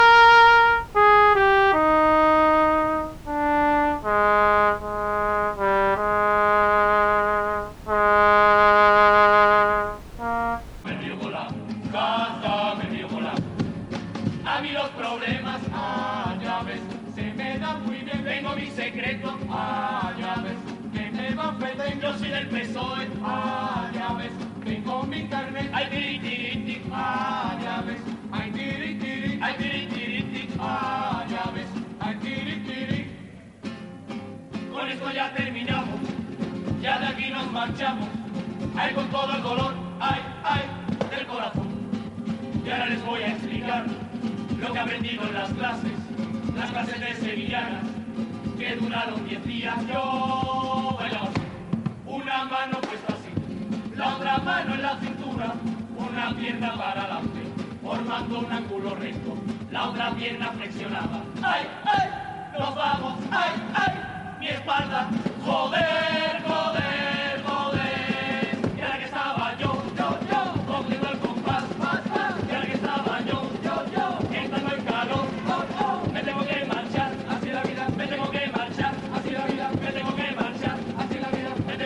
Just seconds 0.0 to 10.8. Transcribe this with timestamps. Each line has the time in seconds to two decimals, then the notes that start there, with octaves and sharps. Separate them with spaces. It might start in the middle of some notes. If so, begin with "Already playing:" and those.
Already playing: A#4
0.96 G#4
1.35 G4
1.74 D#4
3.27 D4
4.05 G#3
4.82 G#3
5.58 G3
5.97 G#3
7.89 G#3
10.20 A#3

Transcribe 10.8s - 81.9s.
me río con la, caca, me río con la. A mí los problemas, ah, ya ves, se me dan muy bien. Tengo mi secreto, ah, ya ves, que me va a. Yo soy del PSOE, ah, ya ves, tengo mi carnet. Ay, tiri, tiri, tiri, ah, ya ves, ay, tiri, tiri, ay, tiri, tiri, tiri, ah, ya ves, ay, tiri, tiri. Con esto ya terminamos, ya de aquí nos marchamos. Ay, con todo el dolor, ay, ay, del corazón. Y ahora les voy a explicar que aprendido en las clases, las clases de sevillanas, que duraron diez días. Yo bailaba una mano puesta así, la otra mano en la cintura, una pierna para adelante, formando un ángulo recto, la otra pierna flexionada. ¡Ay, ay! ¡Nos vamos! ¡Ay, ay! Mi espalda, joder, joder.